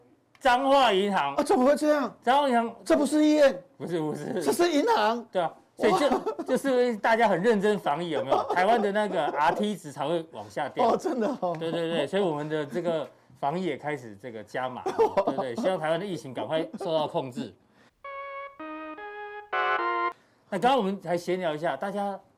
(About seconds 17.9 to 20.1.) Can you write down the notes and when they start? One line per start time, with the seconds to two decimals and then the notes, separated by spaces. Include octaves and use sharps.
18.04 C#5
18.60 D#4
18.98 G#4
19.53 F#4 G#4 C5 D5 E5 F#5
19.78 F4 A#4 C6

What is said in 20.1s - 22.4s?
那刚刚我们还闲聊一下，大家。